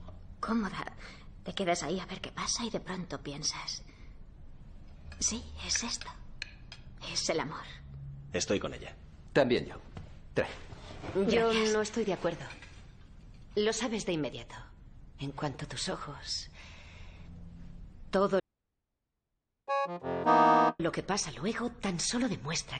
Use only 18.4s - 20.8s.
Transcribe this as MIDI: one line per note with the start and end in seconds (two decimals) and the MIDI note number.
19.69 19.85 73
19.69 19.85 80
19.87 19.96 53
20.02 20.23 41
20.02 20.23 48
20.26 20.69 52
20.26 20.69 58
20.26 20.69 59
20.26 20.69 63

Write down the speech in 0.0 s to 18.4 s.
cómoda. Te quedas ahí a ver qué pasa y de pronto piensas, sí, es esto. Es el amor. Estoy con ella. También yo. Trae. Yo Gracias. no estoy de acuerdo. Lo sabes de inmediato. En cuanto a tus ojos. Todo